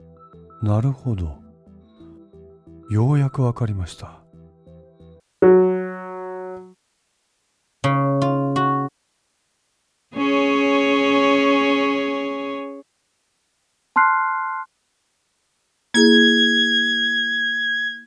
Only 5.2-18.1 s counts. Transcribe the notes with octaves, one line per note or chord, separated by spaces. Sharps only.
F#3
C#3
F4
F#4
C#4 G#4 C#5
A5 C6 F6 F#6 C7
A#3 E4 G#4 G#6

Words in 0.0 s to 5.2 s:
あ。なるほど。ようやくわかりました。